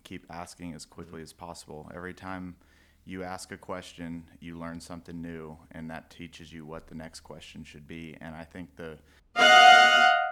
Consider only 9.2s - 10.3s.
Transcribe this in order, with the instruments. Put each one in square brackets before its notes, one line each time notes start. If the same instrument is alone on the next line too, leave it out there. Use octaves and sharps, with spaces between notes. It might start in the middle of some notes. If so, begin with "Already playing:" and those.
[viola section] D#5 F5 F#5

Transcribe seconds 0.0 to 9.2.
Keep asking as quickly as possible. Every time you ask a question, you learn something new, and that teaches you what the next question should be. And I think the